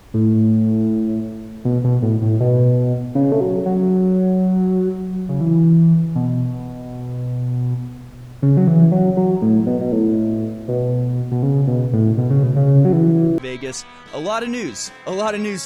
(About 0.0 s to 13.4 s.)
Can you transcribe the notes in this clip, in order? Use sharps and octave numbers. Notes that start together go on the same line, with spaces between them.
A2
B2
B2
A2
A2
B2
C#3
A3
F#3
F#3
C#3
E3
B2
C#3
F#3
E3
F#3
F#3
A2
B2
B2
A2
B2
B2
C#3
B2
A2
B2
C#3
B2
C#3
F#3
E3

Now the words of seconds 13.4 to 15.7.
Vegas. A lot of news. A lot of news,